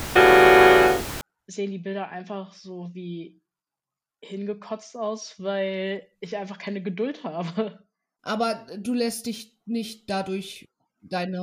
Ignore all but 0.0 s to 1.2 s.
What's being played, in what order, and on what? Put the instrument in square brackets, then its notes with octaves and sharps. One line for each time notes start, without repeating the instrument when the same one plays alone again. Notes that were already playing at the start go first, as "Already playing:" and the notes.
[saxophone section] A2 C#3 G3 B3 F#4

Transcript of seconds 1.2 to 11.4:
sehen die Bilder einfach so wie hingekotzt aus, weil ich einfach keine Geduld habe. Aber du lässt dich nicht dadurch deine